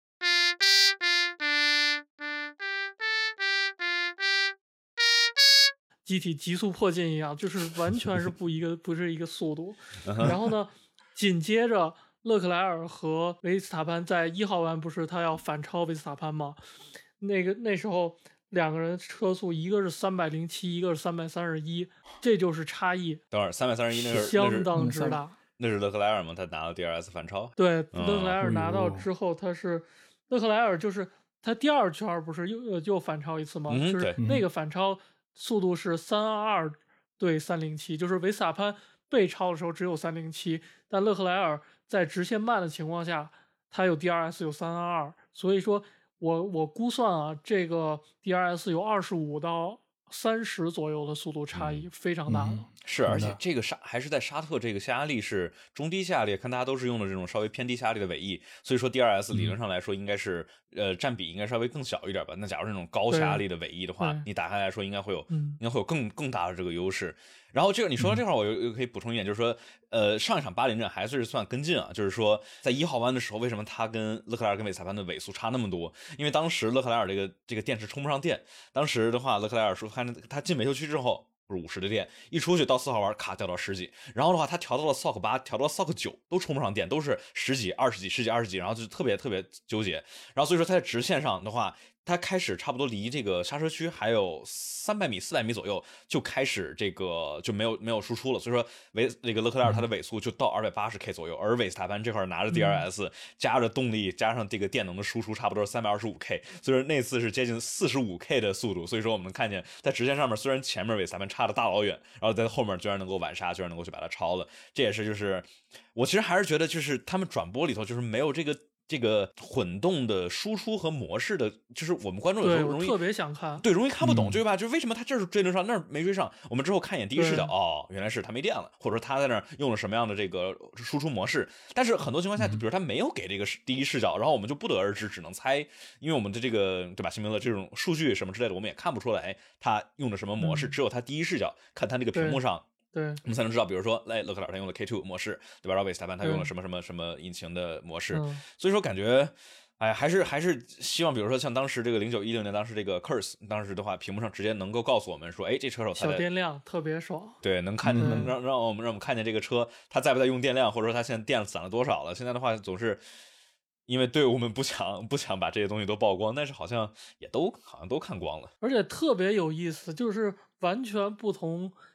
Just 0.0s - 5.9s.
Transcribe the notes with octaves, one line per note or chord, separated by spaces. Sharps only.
F4
G4
F4
D4
D4
G4
A4
G4
F4
G4
A#4
C#5